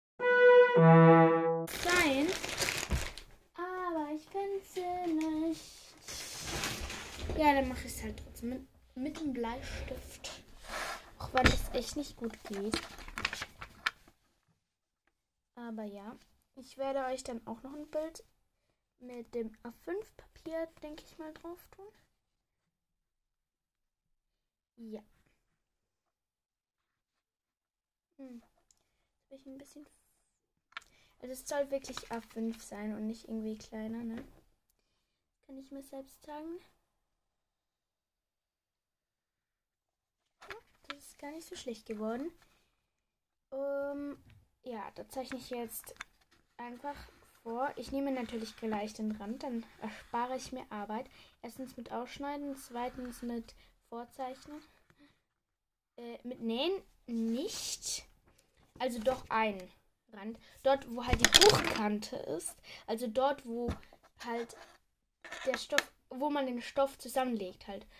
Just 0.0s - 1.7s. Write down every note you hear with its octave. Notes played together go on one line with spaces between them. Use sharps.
B4
E3